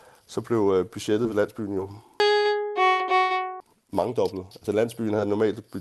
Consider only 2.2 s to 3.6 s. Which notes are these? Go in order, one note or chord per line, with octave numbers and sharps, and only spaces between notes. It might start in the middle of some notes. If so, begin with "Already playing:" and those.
Already playing: G#4
F#4
F#4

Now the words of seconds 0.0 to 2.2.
så blev øh, budgettet ved landsbyen jo